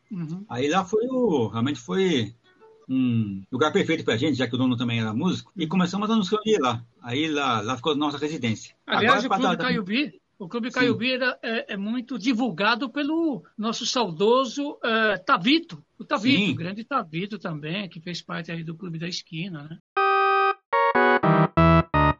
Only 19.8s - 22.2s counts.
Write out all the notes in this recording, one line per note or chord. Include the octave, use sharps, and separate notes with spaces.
G4 D#6
A#4 C#5
B3 F#4 G#4 C#5
D#3 E3 G3
E2 E3 E5
D2 D#5 A#5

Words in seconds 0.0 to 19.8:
Uhum. Aí lá foi o, realmente foi um lugar perfeito pra gente, já que o dono também era músico, e começamos a nos reunir lá. Aí lá, lá ficou a nossa residência. Aliás, Agora, o Clube Caiubi, o Clube Caiubi é, é, muito divulgado pelo nosso saudoso Tavito. O Tavito, Sim. o grande Tavito também, que fez parte aí do Clube da Esquina, né?